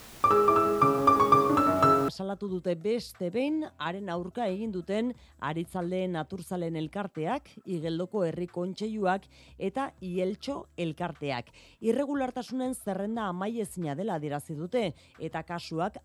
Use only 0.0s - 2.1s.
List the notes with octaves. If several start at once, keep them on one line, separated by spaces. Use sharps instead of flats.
D6
G#3 E6
E4 D6
E6
G#3
C#3 D6
C#4
D6
G#3 C#6
C#3 D6
D4
E6
F#2
C#3 E6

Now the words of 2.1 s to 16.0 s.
salatu dute beste behin haren aurka egin duten aritzalde naturzalen elkarteak, Igeldoko herri kontseiluak eta Ieltxo elkarteak. Irregulartasunen zerrenda amaiezina dela adierazi dute eta kasuak